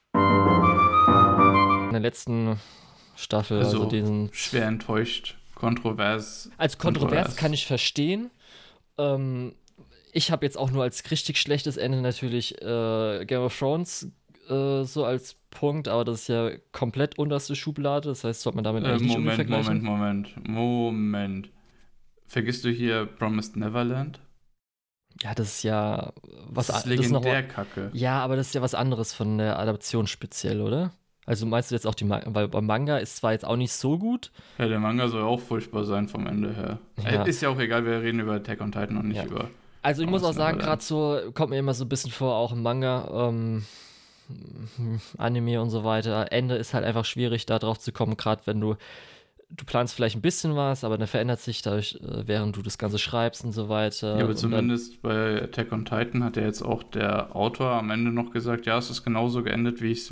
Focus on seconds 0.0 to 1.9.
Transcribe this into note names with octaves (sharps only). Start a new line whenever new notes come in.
G2 C6
G2
F2 G#2 C6
D6
D6
D#6
G2 A#2
G2 D6
C6
D6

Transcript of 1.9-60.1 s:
in der letzten Staffel, also, Also, diesen Schwer enttäuscht. Kontrovers. Als kontrovers Kontrovers. kann ich verstehen. Ähm, ich habe jetzt auch nur als richtig schlechtes Ende natürlich äh, Game of Thrones äh, so als Punkt, aber das ist ja komplett unterste Schublade. Das heißt, sollte man damit Äh, eigentlich nicht Moment, unbedingt vergleichen. Moment, Moment, Moment. Vergisst du hier Promised Neverland? Ja, das ist ja was das ist a- das ist legendär mal- kacke. Ja, aber das ist ja was anderes von der Adaption speziell, oder? Also meinst du jetzt auch die Manga, weil beim Manga ist zwar jetzt auch nicht so gut. Ja, der Manga soll auch furchtbar sein vom Ende her. Ja. Ist ja auch egal, wir reden über Attack on Titan und nicht ja. über. Also ich muss auch sagen, gerade so kommt mir immer so ein bisschen vor, auch im Manga, ähm, Anime und so weiter. Ende ist halt einfach schwierig, da drauf zu kommen, gerade wenn du du planst vielleicht ein bisschen was, aber dann verändert sich dadurch, äh, während du das Ganze schreibst und so weiter. Ja, aber zumindest bei Attack on Titan hat ja jetzt auch der Autor am Ende noch gesagt, ja, es ist genauso geendet, wie ich es